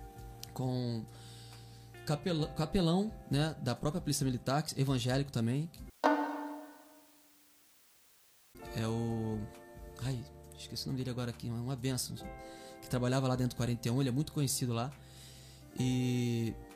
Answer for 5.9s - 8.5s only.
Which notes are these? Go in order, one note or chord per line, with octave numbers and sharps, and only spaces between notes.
D4 D#4